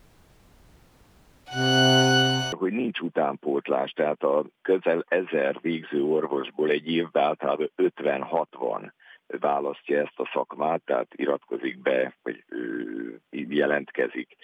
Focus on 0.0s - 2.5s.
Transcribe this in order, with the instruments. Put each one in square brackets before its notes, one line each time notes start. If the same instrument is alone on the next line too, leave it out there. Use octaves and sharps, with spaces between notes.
[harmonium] C3 [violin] F#5 F#6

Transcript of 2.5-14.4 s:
hogy nincs utánpótlás, tehát a közel ezer végző orvosból egy évben általában 50-60 választja ezt a szakmát, tehát iratkozik be, vagy jelentkezik